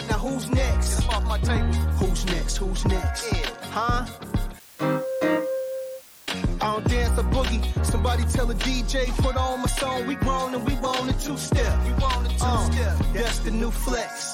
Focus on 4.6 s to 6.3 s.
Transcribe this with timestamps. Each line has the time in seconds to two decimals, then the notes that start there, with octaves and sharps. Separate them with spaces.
4.79 G#2 D#3 G3 C4 C5
5.21 G#2 F3 A#3 D#4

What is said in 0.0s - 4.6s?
Now who's next? Off my table. Who's next? Who's next? Yeah. Huh?